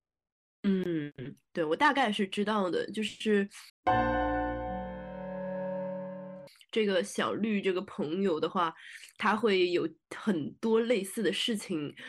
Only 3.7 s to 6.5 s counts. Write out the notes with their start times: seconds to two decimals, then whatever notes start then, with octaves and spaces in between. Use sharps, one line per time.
3.87 A#1 A#2 D4 C5 F#5 A5
4.65 D3 F#3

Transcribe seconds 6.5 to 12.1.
这个小绿这个朋友的话，他会有很多类似的事情，